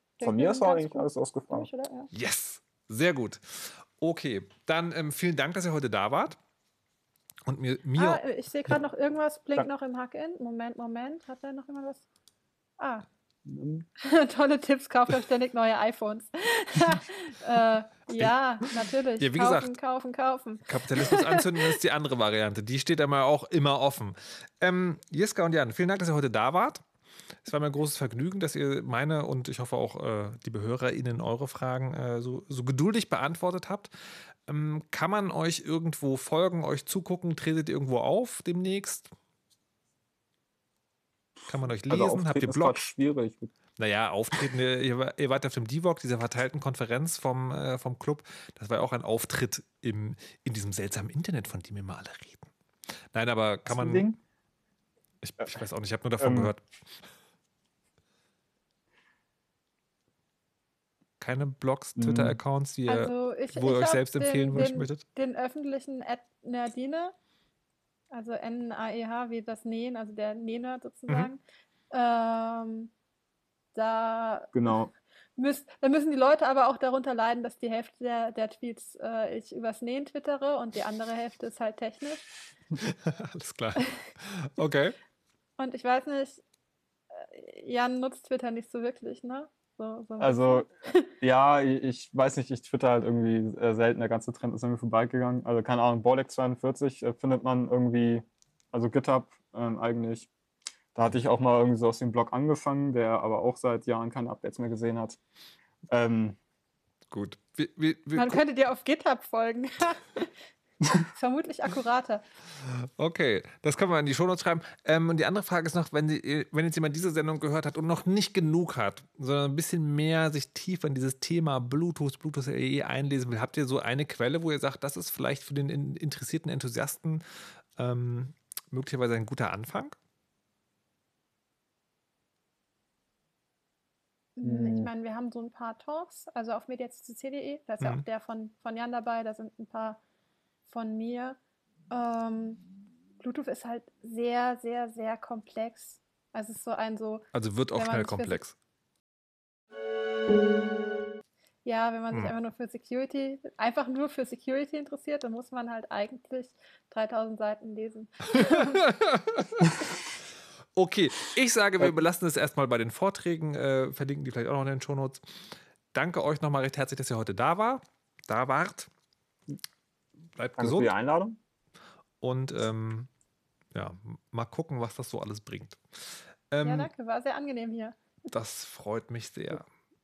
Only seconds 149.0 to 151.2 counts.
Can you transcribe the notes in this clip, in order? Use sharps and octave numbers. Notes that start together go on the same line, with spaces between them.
A3 C#5 F#5
G#3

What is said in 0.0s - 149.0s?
von mir ist war eigentlich alles ausgefallen. Yes, sehr gut. Okay, dann ähm, vielen Dank, dass ihr heute da wart. Und mir. mir ah, ich sehe gerade noch irgendwas, blinkt noch im Hack-In. Moment, Moment. Hat da noch jemand was? Ah. Mhm. Tolle Tipps, kauft euch ständig neue iPhones. äh, ja, natürlich. Ja, wie kaufen, gesagt, kaufen, kaufen. Kapitalismus anzünden ist die andere Variante. Die steht einmal auch immer offen. Ähm, Jeska und Jan, vielen Dank, dass ihr heute da wart. Es war mir ein großes Vergnügen, dass ihr meine und ich hoffe auch äh, die BehörerInnen eure Fragen äh, so, so, geduldig beantwortet habt. Ähm, kann man euch irgendwo folgen, euch zugucken? Tretet ihr irgendwo auf demnächst? Kann man euch also lesen? Also Habt ihr Blog? schwierig. Naja, auftreten, ihr, ihr wart auf dem DIVOG, dieser verteilten Konferenz vom, äh, vom Club. Das war ja auch ein Auftritt im, in diesem seltsamen Internet, von dem wir mal alle reden. Nein, aber kann man. Ich, ich, weiß auch nicht, ich habe nur davon ähm, gehört. Keine Blogs, mhm. Twitter-Accounts, die also ich, wo ihr euch selbst empfehlen den, möchtet? Den öffentlichen Ad Nerdine, also N-A-E-H, wie das Nähen, also der Nähnerd sozusagen. Mhm. Ähm, da, genau. Müsst, da müssen die Leute aber auch darunter leiden, dass die Hälfte der, der Tweets äh, ich übers Nähen twittere und die andere Hälfte ist halt technisch. Alles klar. Okay. Und ich weiß nicht, äh, Jan nutzt Twitter nicht so wirklich, ne? So, so also, ja, ich weiß nicht, ich twitter halt irgendwie äh, selten, der ganze Trend ist irgendwie vorbeigegangen. Also, keine Ahnung, Bordex42 äh, findet man irgendwie, also GitHub ähm, eigentlich. Da hatte ich auch mal irgendwie so aus dem Blog angefangen, der aber auch seit Jahren keine Updates mehr gesehen hat. Ähm, Gut. Wie, wie, wie, man könnte dir auf GitHub folgen. Vermutlich akkurater. Okay, das können wir in die Shownotes schreiben. Ähm, und die andere Frage ist noch, wenn, Sie, wenn jetzt jemand diese Sendung gehört hat und noch nicht genug hat, sondern ein bisschen mehr sich tiefer in dieses Thema Bluetooth, Bluetooth LE einlesen will, habt ihr so eine Quelle, wo ihr sagt, das ist vielleicht für den interessierten Enthusiasten ähm, möglicherweise ein guter Anfang? Ich meine, wir haben so ein paar Talks, also auf mediaccc.de, da ist mhm. ja auch der von, von Jan dabei, da sind ein paar von mir. Ähm, Bluetooth ist halt sehr, sehr, sehr komplex. Also es ist so ein so. Also wird auch schnell komplex.